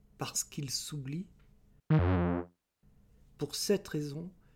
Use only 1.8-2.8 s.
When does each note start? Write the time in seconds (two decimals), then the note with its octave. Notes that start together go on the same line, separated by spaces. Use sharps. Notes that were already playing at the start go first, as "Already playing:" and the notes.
1.90 D#3
1.99 F2
2.08 F#2
2.16 F2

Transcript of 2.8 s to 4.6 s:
Pour cette raison,